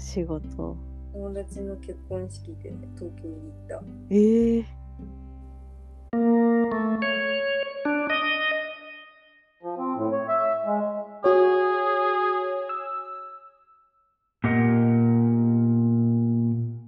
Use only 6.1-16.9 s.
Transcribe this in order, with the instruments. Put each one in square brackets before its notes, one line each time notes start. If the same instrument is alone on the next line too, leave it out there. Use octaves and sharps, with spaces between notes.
[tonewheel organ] A#3
A3
C#5
D4
D#5
[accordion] F3
C4
A2
C#5
E5
G#3
[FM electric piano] F#4 C#5 [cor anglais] G#4
[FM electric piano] E6
[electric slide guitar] A#2 B3 G4 A#4 D#5 F#5